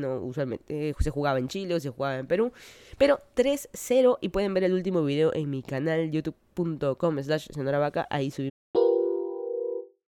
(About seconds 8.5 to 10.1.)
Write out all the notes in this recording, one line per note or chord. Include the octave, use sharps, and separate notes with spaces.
F4 G4 A#4 B4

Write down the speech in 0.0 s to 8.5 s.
no usualmente eh, se jugaba en Chile o se jugaba en Perú. Pero 3-0 y pueden ver el último video en mi canal YouTube com slash Vaca, ahí subí